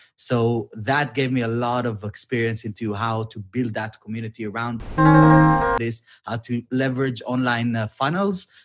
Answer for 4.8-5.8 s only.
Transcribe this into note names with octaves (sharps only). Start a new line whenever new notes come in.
D#3 C4
C#4
C4
A#3
C4
A#3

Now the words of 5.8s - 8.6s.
this, how to leverage online uh, funnels